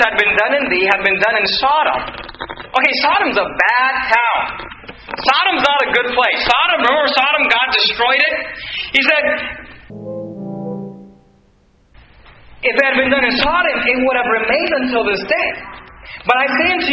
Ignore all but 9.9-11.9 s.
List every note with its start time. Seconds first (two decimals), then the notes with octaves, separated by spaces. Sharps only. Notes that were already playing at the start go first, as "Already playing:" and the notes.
Already playing: A2 E3 G#3
10.04 C5
10.33 C#3 E3 G3
10.62 B4